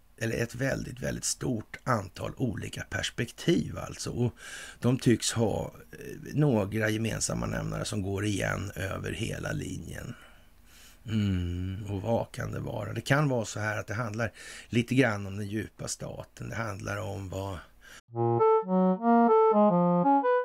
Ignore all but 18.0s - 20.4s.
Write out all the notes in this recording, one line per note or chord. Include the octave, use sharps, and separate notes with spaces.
A#2
A4
F#3
A#3
A4
G#3
F3
C#4
B4